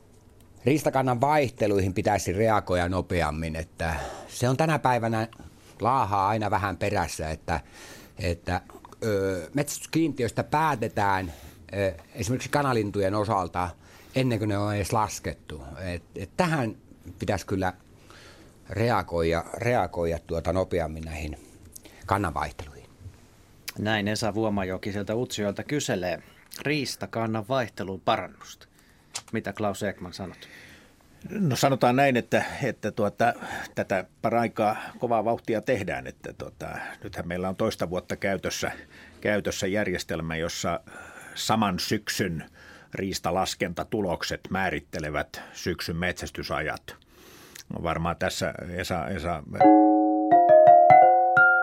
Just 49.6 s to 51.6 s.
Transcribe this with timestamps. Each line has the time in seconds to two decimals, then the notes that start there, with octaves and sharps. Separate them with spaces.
49.61 D#4 G#4 C#5 F#5
50.31 F4 C5 F5
50.49 D#5
50.67 F5
50.90 F#5
51.02 F4 C5
51.37 F6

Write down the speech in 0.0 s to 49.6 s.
riistakannan vaihteluihin pitäisi reagoida nopeammin, että se on tänä päivänä laahaa aina vähän perässä, että, että ö, metsästyskiintiöistä päätetään esimerkiksi kanalintujen osalta ennen kuin ne on edes laskettu. Et, et tähän pitäisi kyllä reagoida, reagoida tuota nopeammin näihin kannanvaihteluihin. Näin Esa Vuomajoki sieltä Utsjoelta kyselee riistakannan vaihteluun parannusta. Mitä Klaus Ekman sanot? No sanotaan näin, että, että tuota, tätä paraikaa kovaa vauhtia tehdään. Että tuota, nythän meillä on toista vuotta käytössä, käytössä järjestelmä, jossa saman syksyn riistalaskentatulokset määrittelevät syksyn metsästysajat. Varmaan tässä Esa, Esa